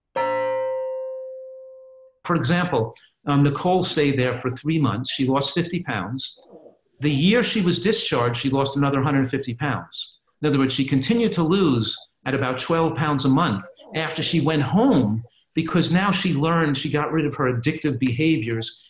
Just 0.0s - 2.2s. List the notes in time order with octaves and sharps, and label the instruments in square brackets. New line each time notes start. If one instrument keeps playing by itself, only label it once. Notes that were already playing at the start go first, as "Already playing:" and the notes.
[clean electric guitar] C5 A#5